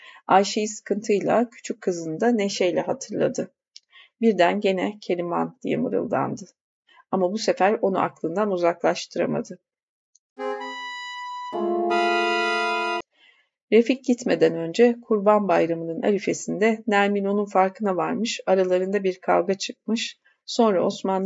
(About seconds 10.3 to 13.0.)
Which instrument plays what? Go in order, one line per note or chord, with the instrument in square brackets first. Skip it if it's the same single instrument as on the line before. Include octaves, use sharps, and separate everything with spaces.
[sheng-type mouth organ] C4 G#4
B5
[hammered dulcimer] G#3 A3 F4
[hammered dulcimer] A4 [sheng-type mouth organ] F5 B5 D#6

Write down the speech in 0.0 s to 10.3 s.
Ayşe'yi sıkıntıyla, küçük kızını da neşeyle hatırladı. Birden gene Keriman diye mırıldandı. Ama bu sefer onu aklından uzaklaştıramadı.